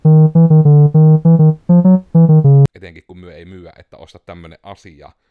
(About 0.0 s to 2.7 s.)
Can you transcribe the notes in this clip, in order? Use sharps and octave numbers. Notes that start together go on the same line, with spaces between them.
D#3
E3
D#3
D3
D#3
E3
D#3
F3
F#3
E3
D#3
C#3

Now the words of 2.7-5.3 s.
Etenkin kun myö ei myyä, että osta tämmöinen asia,